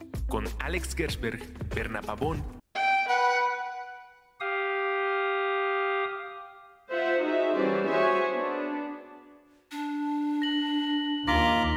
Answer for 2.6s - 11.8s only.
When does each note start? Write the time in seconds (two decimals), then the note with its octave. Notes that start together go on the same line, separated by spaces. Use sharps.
2.75 G5
3.08 B4 F#5
4.40 G4 F5 D#6
6.91 F4 C5 E5 F#5
7.21 D#4 F#4 G#4 E5
7.55 E3 G3 C#4 F#4 C5 D5
7.88 F#4 G#4 C5 C#5 E5 G#5
8.33 B3 D4
9.71 D4
10.42 A#6 F#7
11.28 D#2 F4 A#5 D6 A#6 B6 G7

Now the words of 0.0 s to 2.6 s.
Con Alex Gersberg, Berna Pavón